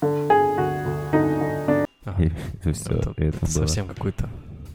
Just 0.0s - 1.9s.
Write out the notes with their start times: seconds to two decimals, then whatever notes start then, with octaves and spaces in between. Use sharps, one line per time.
0.02 D3
0.30 D3 G#4
0.58 D2 F#4
0.86 D2
1.13 D3 D#4
1.41 D3
1.68 D3 D4